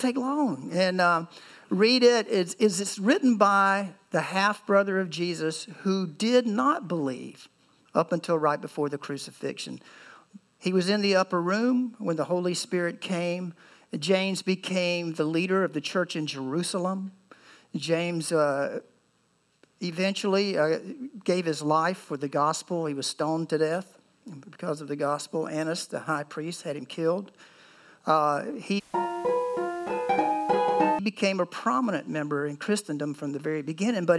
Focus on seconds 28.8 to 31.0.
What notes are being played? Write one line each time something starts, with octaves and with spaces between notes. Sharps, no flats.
F4 A#5
G#4 B4
F4
G#4 B4 A5
G5
D#4 G#5
G#4 B4 G#5
G#5
D#4 A5